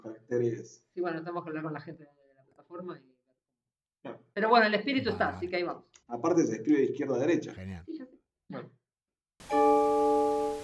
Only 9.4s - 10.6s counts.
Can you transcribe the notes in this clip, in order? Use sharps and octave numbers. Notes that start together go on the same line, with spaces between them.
D4 A4 D5 G#5